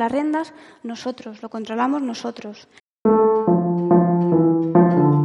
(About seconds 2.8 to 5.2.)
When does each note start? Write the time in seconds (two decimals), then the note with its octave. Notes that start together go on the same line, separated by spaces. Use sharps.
3.05 A3
3.47 F3
3.91 F3
4.32 E3
4.75 F3
4.97 D3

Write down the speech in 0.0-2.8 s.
las riendas nosotros, lo controlamos nosotros.